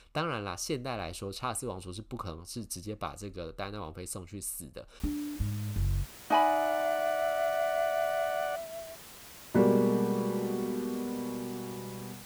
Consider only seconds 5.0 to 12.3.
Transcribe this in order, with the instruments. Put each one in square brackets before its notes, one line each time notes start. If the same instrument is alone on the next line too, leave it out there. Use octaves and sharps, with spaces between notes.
[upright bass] D4
G#2
F#1
[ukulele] D#4 G#5 B5 [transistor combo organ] D5 F#5 [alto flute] E5
[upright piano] B2 G3 G#3 A#3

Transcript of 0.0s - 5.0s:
当然啦，现代来说，查尔斯王储是不可能是直接把这个戴安娜王妃送去死的。